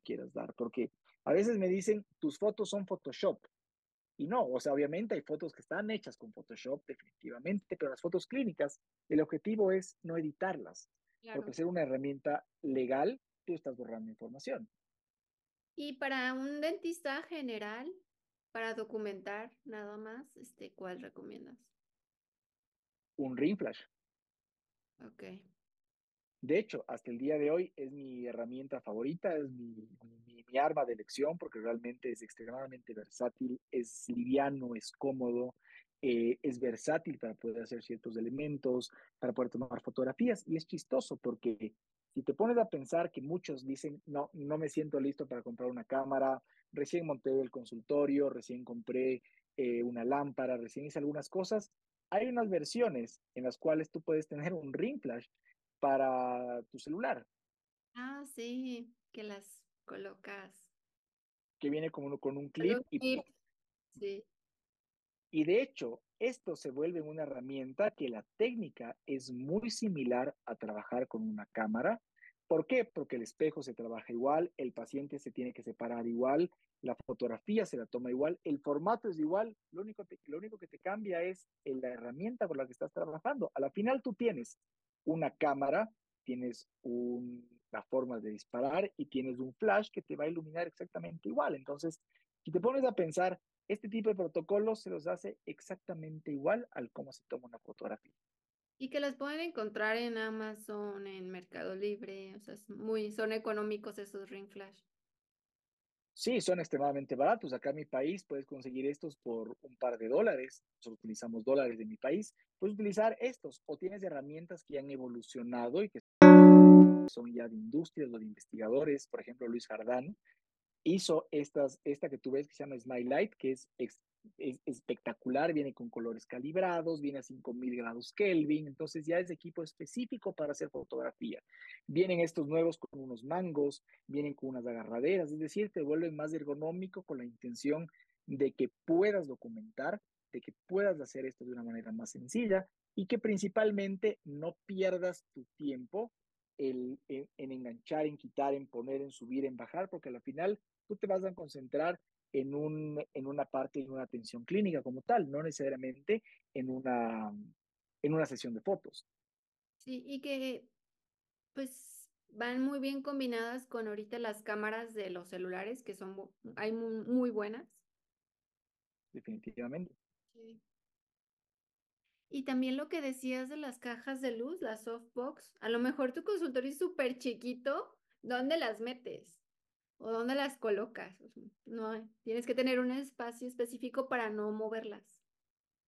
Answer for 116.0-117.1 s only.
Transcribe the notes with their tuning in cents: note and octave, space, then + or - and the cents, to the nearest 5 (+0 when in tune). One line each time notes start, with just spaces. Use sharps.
F#3 -20 D4 +0